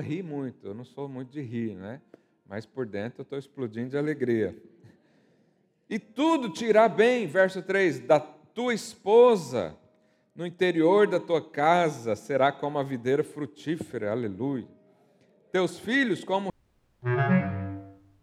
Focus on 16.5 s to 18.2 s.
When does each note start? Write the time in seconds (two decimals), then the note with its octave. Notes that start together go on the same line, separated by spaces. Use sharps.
17.05 B2
17.17 C#3
17.28 F#3
17.40 G2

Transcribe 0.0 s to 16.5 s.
ri muito, eu não sou muito de rir, né? mas por dentro eu estou explodindo de alegria. E tudo te irá bem, verso 3, da tua esposa, no interior da tua casa, será como a videira frutífera, aleluia. Teus filhos como